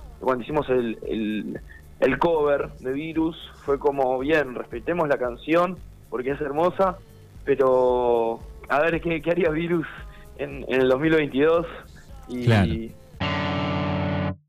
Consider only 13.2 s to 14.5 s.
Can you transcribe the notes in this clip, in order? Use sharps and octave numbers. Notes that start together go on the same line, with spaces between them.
F#2 D3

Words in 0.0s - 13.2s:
cuando hicimos el, el, el cover de Virus, fue como, bien, respetemos la canción porque es hermosa, pero a ver qué, qué haría Virus en, en el 2022 y, Claro. y